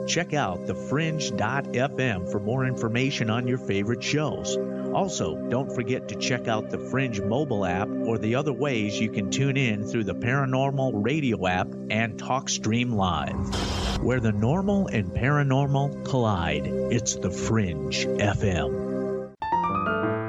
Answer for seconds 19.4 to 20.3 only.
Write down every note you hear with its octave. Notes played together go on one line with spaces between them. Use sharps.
A5
F3 A#5
D6
G2
D#6
A3 F6
A2